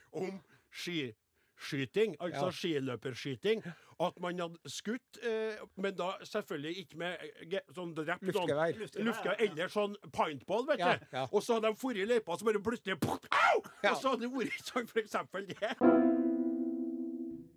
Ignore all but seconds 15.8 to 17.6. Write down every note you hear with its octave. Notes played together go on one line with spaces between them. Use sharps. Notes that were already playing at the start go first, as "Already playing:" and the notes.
B3 C4 E4 F4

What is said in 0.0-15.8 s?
om skiskyting, altså Ja. skiløperskyting. At man hadde skutt, eh, men da selvfølgelig ikke med eh, sånn drept Luftgevær. Sånn, luftgevær eller sånn pintball, vet du. ja. Og så hadde de forrige løypa, og så bare plutselig pop, Au! Ja. Og så hadde det vært sånn, for eksempel det.